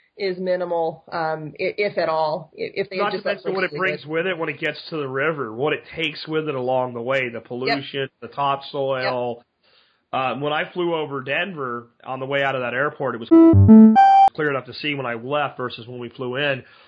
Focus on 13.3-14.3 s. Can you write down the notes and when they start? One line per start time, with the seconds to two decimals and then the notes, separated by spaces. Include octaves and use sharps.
13.31 E4
13.53 G2
13.68 A3
13.96 G5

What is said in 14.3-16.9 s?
clear enough to see when I left versus when we flew in.